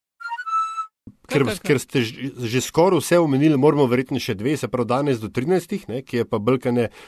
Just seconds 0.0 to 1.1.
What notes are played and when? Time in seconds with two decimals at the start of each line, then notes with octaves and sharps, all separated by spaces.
0.21 F6
0.29 A#5
0.36 F#6
0.44 E6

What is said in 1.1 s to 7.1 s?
ker, ker ste že skoraj vse omenili, moramo verjetno še dve, se pravi danes do 13, ne, ki je pa brkane